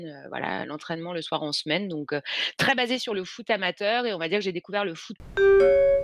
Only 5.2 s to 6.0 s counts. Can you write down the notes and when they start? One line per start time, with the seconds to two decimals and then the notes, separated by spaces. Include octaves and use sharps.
5.37 G4
5.60 C#5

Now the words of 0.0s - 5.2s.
euh, voilà, l'entraînement le soir en semaine. Donc, euh, très basé sur le foot amateur et on va dire que j'ai découvert le foot